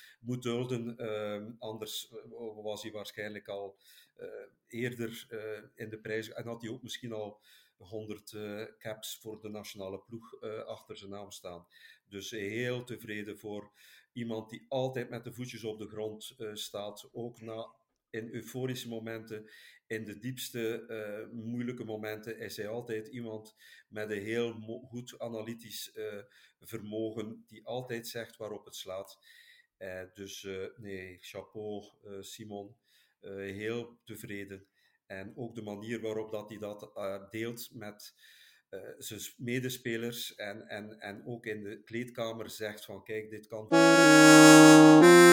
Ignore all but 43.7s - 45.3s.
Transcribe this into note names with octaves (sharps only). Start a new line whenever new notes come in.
E3 C#4
E3
D#3
F3 C4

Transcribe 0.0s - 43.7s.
moet dulden. Uh, anders was hij waarschijnlijk al uh, eerder in de prijs en had hij ook misschien al 100 uh, caps voor de nationale ploeg uh, achter zijn naam staan. Dus heel tevreden voor iemand die altijd met de voetjes op de grond uh, staat, ook na in euforische momenten, in de diepste moeilijke momenten, is hij altijd iemand met een heel goed analytisch vermogen, die altijd zegt waarop het slaat. Dus nee, chapeau Simon, heel tevreden. En ook de manier waarop dat hij dat uh, deelt met uh, zijn medespelers en, en, en ook in de kleedkamer zegt van kijk, dit kan